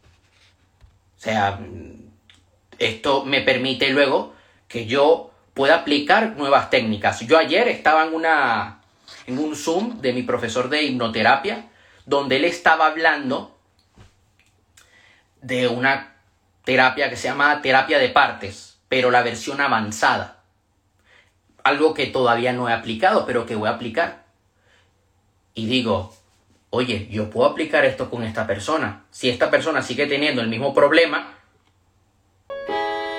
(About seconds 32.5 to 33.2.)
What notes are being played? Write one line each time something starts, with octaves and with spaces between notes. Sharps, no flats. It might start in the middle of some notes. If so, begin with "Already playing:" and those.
Already playing: C#5
E4 G#4